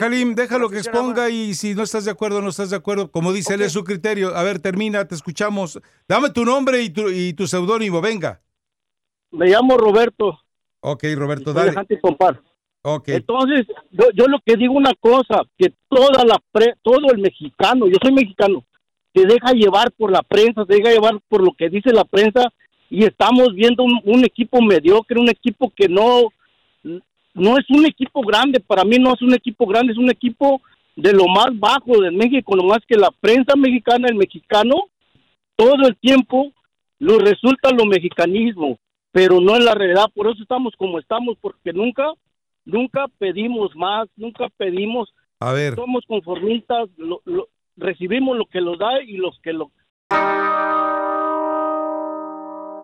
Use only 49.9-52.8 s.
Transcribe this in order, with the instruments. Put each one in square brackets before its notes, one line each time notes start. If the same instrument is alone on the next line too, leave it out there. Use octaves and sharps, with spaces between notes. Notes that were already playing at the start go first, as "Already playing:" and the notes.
[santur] G3 D#4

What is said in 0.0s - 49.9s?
Halim, déjalo que exponga y si no estás de acuerdo, no estás de acuerdo. Como dice él, es su criterio. A ver, termina, te escuchamos. Dame tu nombre y tu, y tu seudónimo, venga. Me llamo Roberto. Ok, Roberto, dale. de Entonces, yo, yo lo que digo una cosa, que toda la pre- todo el mexicano, yo soy mexicano, se deja llevar por la prensa, se deja llevar por lo que dice la prensa y estamos viendo un, un equipo mediocre, un equipo que no no es un equipo grande, para mí no es un equipo grande, es un equipo de lo más bajo de México, lo más que la prensa mexicana, el mexicano, todo el tiempo lo resulta lo mexicanismo. pero no es la realidad. Por eso estamos como estamos, porque nunca, nunca pedimos más, nunca pedimos. A ver. Somos conformistas, lo- lo- recibimos lo que nos da y los que lo